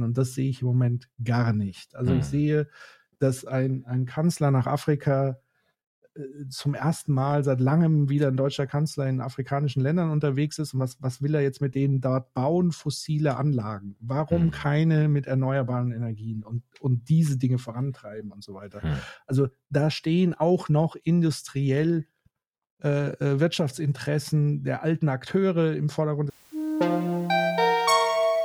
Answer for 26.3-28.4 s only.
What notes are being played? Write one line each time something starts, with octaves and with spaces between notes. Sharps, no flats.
D#4
F3
E5 G5
A#4 F#5
E5 C#6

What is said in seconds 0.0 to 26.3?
Und das sehe ich im Moment gar nicht. Also Hm. ich sehe, dass ein, ein Kanzler nach Afrika zum ersten Mal seit langem wieder ein deutscher Kanzler in afrikanischen Ländern unterwegs ist. Und was, was will er jetzt mit denen dort bauen? Fossile Anlagen. Warum Hm. keine mit erneuerbaren Energien und, und diese Dinge vorantreiben und so weiter? Hm. Also da stehen auch noch industriell äh, äh, Wirtschaftsinteressen der alten Akteure im Vordergrund.